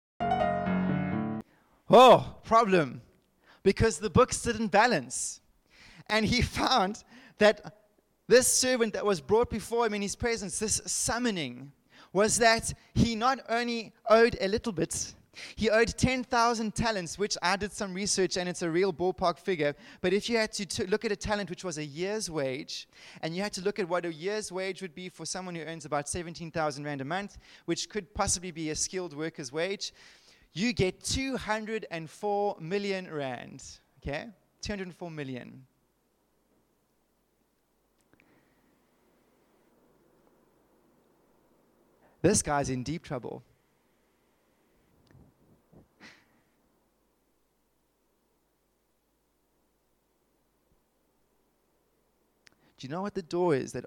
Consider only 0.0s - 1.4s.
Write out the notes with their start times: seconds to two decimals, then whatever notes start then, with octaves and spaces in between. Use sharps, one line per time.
0.20 F#1 F5
0.31 F#5
0.40 F#1 D#5 F5
0.66 F#2
0.89 D3
1.12 A2